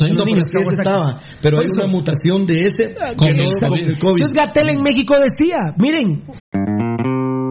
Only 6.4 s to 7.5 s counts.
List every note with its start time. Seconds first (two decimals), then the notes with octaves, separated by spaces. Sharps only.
6.54 G2
6.67 G#2
6.80 A#2
6.99 A#2
7.04 C3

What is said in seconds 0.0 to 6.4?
en no, los pero niños, es que ese estaba, pero hay una mutación de ese Con el con COVID. el COVID. Entonces Gatel en México decía, miren,